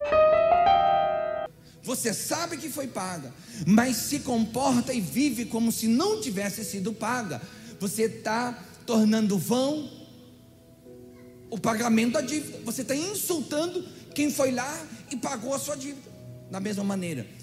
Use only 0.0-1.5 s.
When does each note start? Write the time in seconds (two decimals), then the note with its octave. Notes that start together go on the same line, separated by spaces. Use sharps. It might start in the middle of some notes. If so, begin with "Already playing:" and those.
Already playing: D5
0.12 D#5
0.33 E5
0.52 F5
0.66 G5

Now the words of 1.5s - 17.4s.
você sabe que foi paga, mas se comporta e vive como se não tivesse sido paga, você está tornando vão o pagamento da dívida. Você está insultando quem foi lá e pagou a sua dívida. Da mesma maneira,